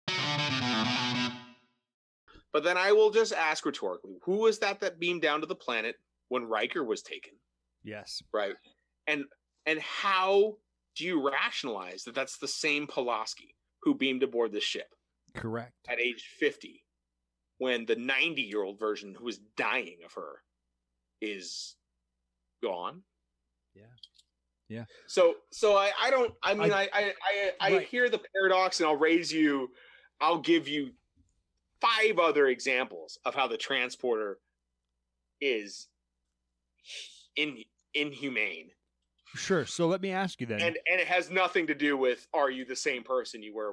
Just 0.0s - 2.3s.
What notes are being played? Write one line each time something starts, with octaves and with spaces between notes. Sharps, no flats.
F#3
C3
D3
D3
C3
B2
A2
B2
C3
B2
B2